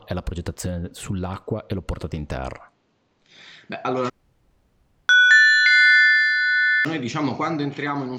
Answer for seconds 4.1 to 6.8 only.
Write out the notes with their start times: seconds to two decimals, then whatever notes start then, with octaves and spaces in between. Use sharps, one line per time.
5.09 F#6
5.31 A6
5.66 C7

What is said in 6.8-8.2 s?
noi diciamo quando entriamo in un